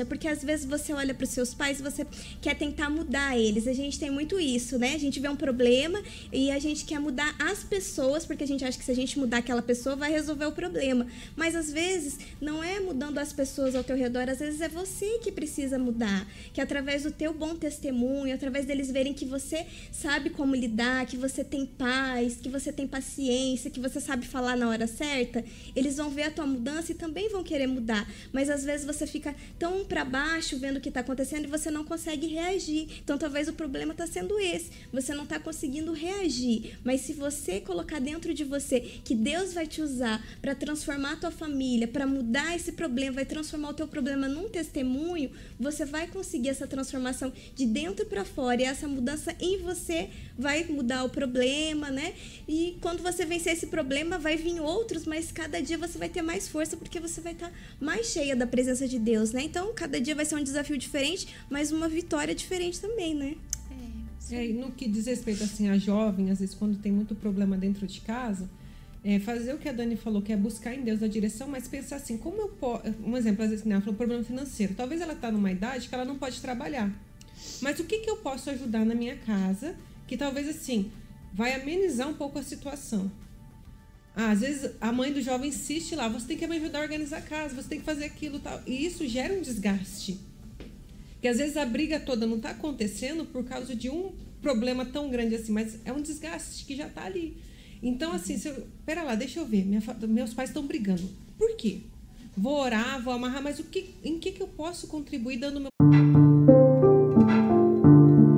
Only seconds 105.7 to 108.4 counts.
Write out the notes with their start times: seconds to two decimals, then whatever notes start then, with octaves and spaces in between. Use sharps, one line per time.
105.80 D3
106.15 D3
106.48 C4
106.82 G4
107.16 A3
107.49 F4
107.84 D3
108.18 A3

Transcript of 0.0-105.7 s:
É porque às vezes você olha para os seus pais e você quer tentar mudar eles. A gente tem muito isso, né? A gente vê um problema e a gente quer mudar as pessoas porque a gente acha que se a gente mudar aquela pessoa vai resolver o problema. Mas às vezes não é mudando as pessoas ao teu redor, às vezes é você que precisa mudar, que através do teu bom testemunho, através deles verem que você sabe como lidar, que você tem paz, que você tem paciência, que você sabe falar na hora certa, eles vão ver a tua mudança e também vão querer mudar. Mas às vezes você fica tão para baixo vendo o que tá acontecendo e você não consegue reagir. Então talvez o problema tá sendo esse. Você não tá conseguindo reagir. Mas se você colocar dentro de você que Deus vai te usar para transformar a tua família, para mudar esse problema, vai transformar o teu problema num testemunho, você vai conseguir essa transformação de dentro para fora e essa mudança em você vai mudar o problema, né? E quando você vencer esse problema, vai vir outros, mas cada dia você vai ter mais força porque você vai estar mais cheia da presença de Deus, né? Então, cada dia vai ser um desafio diferente, mas uma vitória diferente também, né? É, e no que diz respeito assim a jovem, às vezes quando tem muito problema dentro de casa, é fazer o que a Dani falou, que é buscar em Deus a direção, mas pensar assim, como eu posso. Um exemplo, às vezes, né, ela falou problema financeiro. Talvez ela está numa idade que ela não pode trabalhar. Mas o que, que eu posso ajudar na minha casa que talvez assim vai amenizar um pouco a situação? Ah, às vezes a mãe do jovem insiste lá, você tem que me ajudar a organizar a casa, você tem que fazer aquilo tal. E isso gera um desgaste. Que às vezes a briga toda não está acontecendo por causa de um problema tão grande assim, mas é um desgaste que já está ali. Então, assim, se eu, pera lá, deixa eu ver, minha meus pais estão brigando. Por quê? Vou orar, vou amarrar, mas o que, em que, que eu posso contribuir dando meu